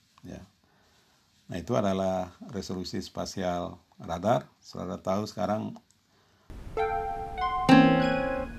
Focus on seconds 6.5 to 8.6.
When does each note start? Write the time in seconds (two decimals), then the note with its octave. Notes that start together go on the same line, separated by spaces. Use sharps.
6.77 A4 F5 G5
7.38 F#5 C6
7.69 E3 A#3 C4 C#4
8.00 F#6 G#6 D#7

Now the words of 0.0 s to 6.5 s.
ya nah itu adalah resolusi spasial radar. Saudara tahu sekarang